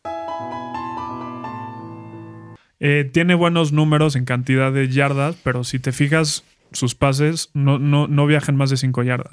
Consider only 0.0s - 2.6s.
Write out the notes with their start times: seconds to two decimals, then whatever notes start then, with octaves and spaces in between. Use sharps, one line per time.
0.05 E4 E5 G#5
0.28 G#5 B5
0.40 B2
0.51 G#5 B5
0.74 E4 A5 C6
0.97 B5 D6
1.09 B2
1.21 B5 D6
1.44 A2 A5 C6
1.79 E3
2.13 E3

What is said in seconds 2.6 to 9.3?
Eh, tiene buenos números en cantidad de yardas, pero si te fijas, sus pases no, no, no viajan más de 5 yardas.